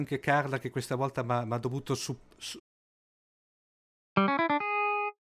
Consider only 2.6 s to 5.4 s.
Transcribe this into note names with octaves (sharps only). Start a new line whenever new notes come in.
G3
C#4
E4
D4
G#4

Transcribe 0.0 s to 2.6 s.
anche Carla che questa volta mi ha dovuto su- su-